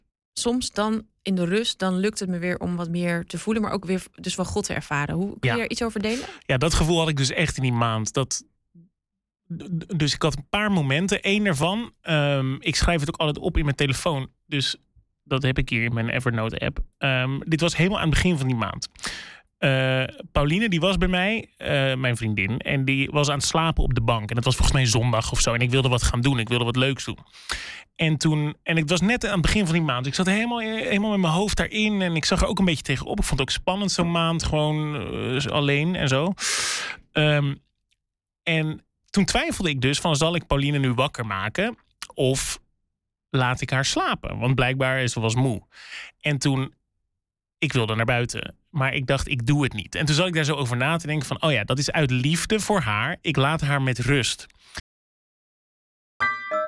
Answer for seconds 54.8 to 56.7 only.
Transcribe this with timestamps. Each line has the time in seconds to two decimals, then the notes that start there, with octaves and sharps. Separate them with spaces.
56.20 D6 G6 B6
56.51 D#5 E6